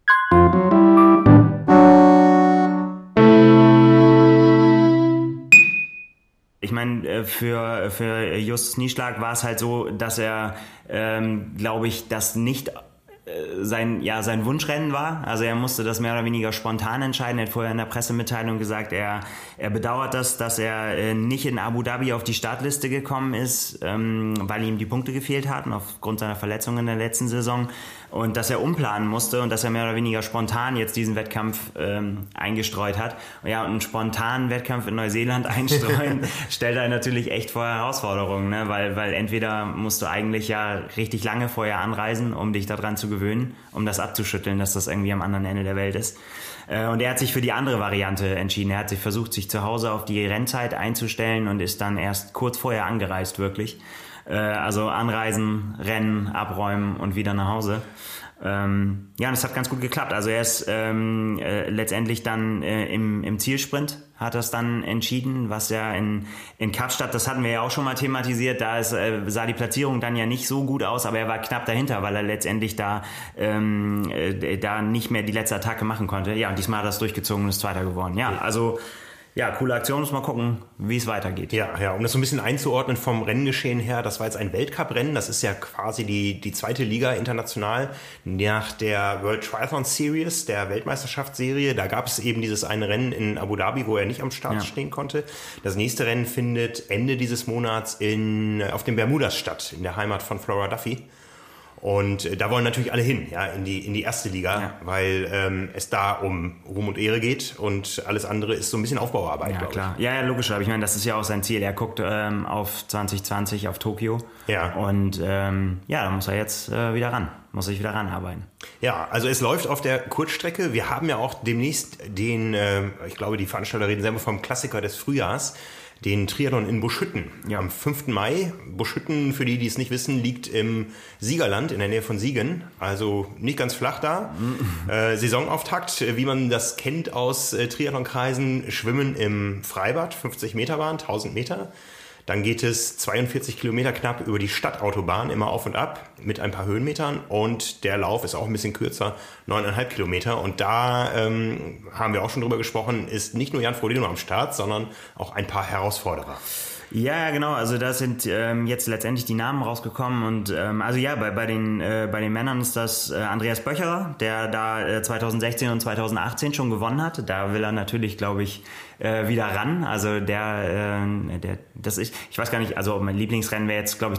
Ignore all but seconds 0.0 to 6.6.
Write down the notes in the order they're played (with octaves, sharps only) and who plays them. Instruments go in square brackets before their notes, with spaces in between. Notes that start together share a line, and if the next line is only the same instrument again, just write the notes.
[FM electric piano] C6 F#6 G#6
[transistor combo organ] F2 F4 [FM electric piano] C6
[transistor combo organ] F#3
G3 E4
[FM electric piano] D6
[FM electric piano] A2 D#3 [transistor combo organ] G3 B3 D4
[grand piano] F#3 D4 [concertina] F#4
[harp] C3 [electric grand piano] A3 [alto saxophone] E4
[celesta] D#7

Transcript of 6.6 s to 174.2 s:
Ich meine, äh, für, für Justus Nieschlag war es halt so, dass er, ähm, glaube ich, das nicht äh, sein, ja, sein Wunschrennen war. Also er musste das mehr oder weniger spontan entscheiden. Er hat vorher in der Pressemitteilung gesagt, er, er bedauert das, dass er äh, nicht in Abu Dhabi auf die Startliste gekommen ist, ähm, weil ihm die Punkte gefehlt hatten aufgrund seiner Verletzung in der letzten Saison und dass er umplanen musste und dass er mehr oder weniger spontan jetzt diesen Wettkampf ähm, eingestreut hat. Und ja, und einen spontanen Wettkampf in Neuseeland einstreuen, stellt er natürlich echt vor Herausforderungen, ne? weil, weil entweder musst du eigentlich ja richtig lange vorher anreisen, um dich daran zu gewöhnen, um das abzuschütteln, dass das irgendwie am anderen Ende der Welt ist. Äh, und er hat sich für die andere Variante entschieden. Er hat sich versucht, sich zu Hause auf die Rennzeit einzustellen und ist dann erst kurz vorher angereist, wirklich. Äh, also anreisen, rennen, abräumen und wieder nach Hause. Ähm, ja, und es hat ganz gut geklappt. Also er ist ähm, äh, letztendlich dann äh, im, im Zielsprint hat das dann entschieden, was ja in, in Kapstadt, das hatten wir ja auch schon mal thematisiert, da ist, äh, sah die Platzierung dann ja nicht so gut aus, aber er war knapp dahinter, weil er letztendlich da, ähm, äh, da nicht mehr die letzte Attacke machen konnte. Ja, und diesmal hat er es durchgezogen und ist Zweiter geworden. Ja, also ja, coole Aktion, muss mal gucken, wie es weitergeht. Ja, ja, um das so ein bisschen einzuordnen vom Renngeschehen her, das war jetzt ein Weltcuprennen, das ist ja quasi die, die zweite Liga international nach der World Triathlon Series, der Weltmeisterschaftsserie. Da gab es eben dieses eine Rennen in Abu Dhabi, wo er nicht am Start Ja. stehen konnte. Das nächste Rennen findet Ende dieses Monats in, auf den Bermudas statt, in der Heimat von Flora Duffy. Und äh, da wollen natürlich alle hin, ja, in die, in die erste Liga, Ja. weil ähm, es da um Ruhm und Ehre geht und alles andere ist so ein bisschen Aufbauarbeit, Ja, glaub ich. klar. Ja, ja, logisch. Aber ich meine, das ist ja auch sein Ziel. Er guckt ähm, auf 2020, auf Tokio. Ja. Und ähm, ja, da muss er jetzt äh, wieder ran. Muss sich wieder ranarbeiten. Ja, also es läuft auf der Kurzstrecke. Wir haben ja auch demnächst den, äh, ich glaube, die Veranstalter reden selber vom Klassiker des Frühjahrs, den Triathlon in Buschütten. Ja. Am 5. Mai. Buschütten, für die, die es nicht wissen, liegt im Siegerland in der Nähe von Siegen. Also nicht ganz flach da. äh, Saisonauftakt, äh, wie man das kennt aus äh, Triathlonkreisen, Schwimmen im Freibad, 50 Meter Bahn, 1000 Meter. Dann geht es 42 Kilometer knapp über die Stadtautobahn, immer auf und ab, mit ein paar Höhenmetern. Und der Lauf ist auch ein bisschen kürzer, 9,5 Kilometer. Und da ähm, haben wir auch schon drüber gesprochen, ist nicht nur Jan Frodeno am Start, sondern auch ein paar Herausforderer. Ja, genau. Also da sind ähm, jetzt letztendlich die Namen rausgekommen und ähm, also ja, bei, bei den äh, bei den Männern ist das äh, Andreas Böcherer, der da äh, 2016 und 2018 schon gewonnen hat. Da will er natürlich, glaube ich, äh, wieder ran. Also der, äh, der, das ist, ich weiß gar nicht, also mein Lieblingsrennen wäre jetzt, glaube ich,